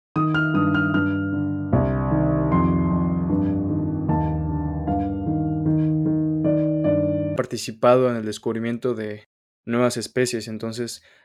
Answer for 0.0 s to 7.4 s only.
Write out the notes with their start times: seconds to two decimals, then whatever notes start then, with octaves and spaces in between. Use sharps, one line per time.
0.16 D#3 D#6
0.34 F6
0.54 G2 D#6
0.74 F6
0.94 G2 F6
1.33 D3
1.73 C2
2.11 D#3
2.51 F2 C6
2.91 F2
3.29 G2
3.70 D#3
4.09 D#2 A5
4.48 D3
4.87 G2 F5
5.26 D#3
5.65 D#3
6.06 D#3
6.44 D#3 D5
6.84 G2 D5